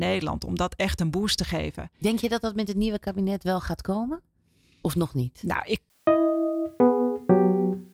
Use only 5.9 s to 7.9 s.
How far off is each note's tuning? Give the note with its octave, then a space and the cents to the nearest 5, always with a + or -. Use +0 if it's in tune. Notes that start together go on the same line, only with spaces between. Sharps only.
E4 +0 D#5 +0
B3 +0 G#4 +0
F#3 +0 B3 +0 G4 +0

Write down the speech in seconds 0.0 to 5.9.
Nederland. Om dat echt een boost te geven. Denk je dat dat met het nieuwe kabinet wel gaat komen? Of nog niet? Nou, ik,